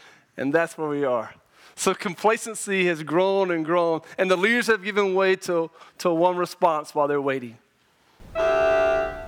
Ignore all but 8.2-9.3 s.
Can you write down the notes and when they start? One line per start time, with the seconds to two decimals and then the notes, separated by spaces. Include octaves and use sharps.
8.36 D2 G4 E5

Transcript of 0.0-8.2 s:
and that's where we are. So complacency has grown and grown, and the leaders have given way to, to one response while they're waiting